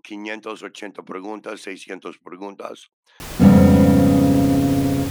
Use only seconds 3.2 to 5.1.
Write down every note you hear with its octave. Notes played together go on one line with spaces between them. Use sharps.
F2 G#2 C#3 G3 B3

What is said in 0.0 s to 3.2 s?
580 preguntas, 600 preguntas.